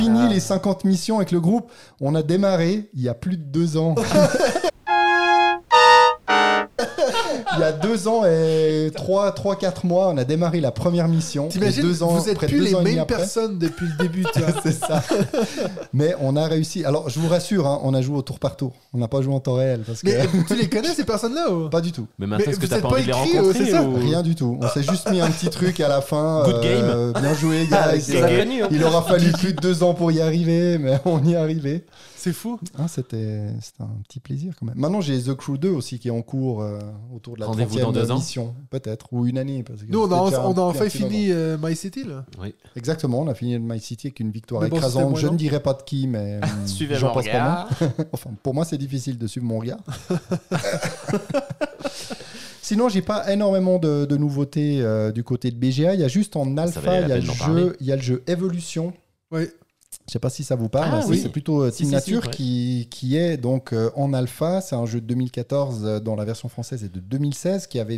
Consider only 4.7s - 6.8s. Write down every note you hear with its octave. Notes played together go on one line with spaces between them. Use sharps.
F4 G#5
B4 D#5 A5 A#5
G#3 D4 D#4 A4 A#4 F#5